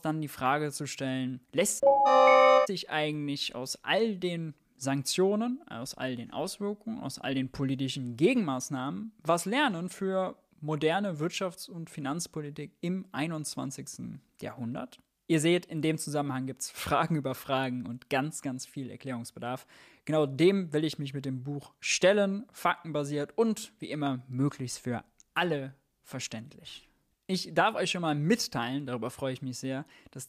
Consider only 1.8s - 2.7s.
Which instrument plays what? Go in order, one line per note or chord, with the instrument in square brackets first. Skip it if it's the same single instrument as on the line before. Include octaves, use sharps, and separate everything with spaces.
[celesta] C#5 G#5
[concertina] C4 D5 D#6
[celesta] C#7